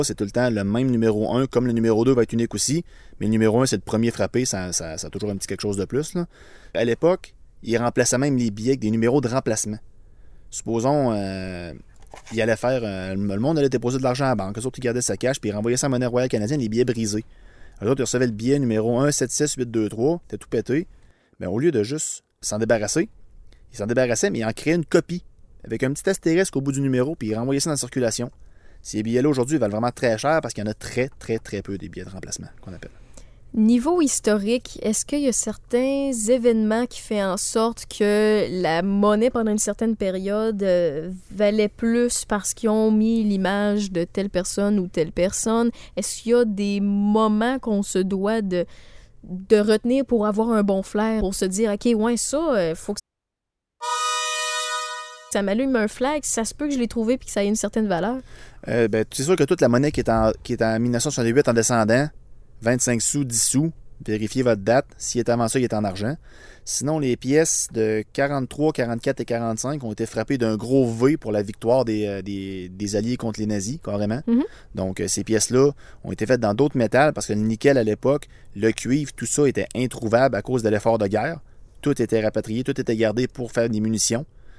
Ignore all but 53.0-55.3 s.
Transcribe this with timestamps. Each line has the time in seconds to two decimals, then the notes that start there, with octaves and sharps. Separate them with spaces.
53.83 B4 D#5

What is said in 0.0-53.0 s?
C'est tout le temps le même numéro 1, comme le numéro 2 va être unique aussi. Mais numéro 1, c'est le premier frappé, ça, a toujours un petit quelque chose de plus. À l'époque, ils remplaçaient même les billets avec des numéros de remplacement. Supposons, euh, il allait faire. euh, le monde allait déposer de l'argent à la banque. Eux autres, ils gardaient sa cash, puis ils renvoyaient en monnaie royale canadienne, les billets brisés. Eux autres, ils recevaient le billet numéro 1, 7, 6, 8, 2, 3, c'était tout pété. Mais au lieu de juste s'en débarrasser, ils s'en débarrassaient, mais ils en créaient une copie avec un petit astérisque au bout du numéro, puis ils renvoyaient ça dans la circulation. Ces billets-là, aujourd'hui, valent vraiment très cher parce qu'il y en a très, très, très peu des billets de remplacement qu'on appelle. Niveau historique, est-ce qu'il y a certains événements qui font en sorte que la monnaie pendant une certaine période euh, valait plus parce qu'ils ont mis l'image de telle personne ou telle personne? Est-ce qu'il y a des moments qu'on se doit de, retenir pour avoir un bon flair, pour se dire, OK, ouais, ça, euh, faut que